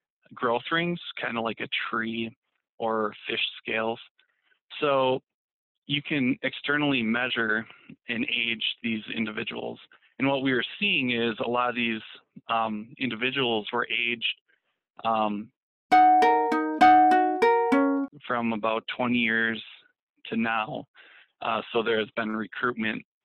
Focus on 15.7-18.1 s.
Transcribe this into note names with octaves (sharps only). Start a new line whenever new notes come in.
D#4 F#5
A#4
D#4
D#4 F#5
F#4
A#4
C#4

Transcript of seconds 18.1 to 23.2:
from about 20 years to now. Uh, so there has been recruitment,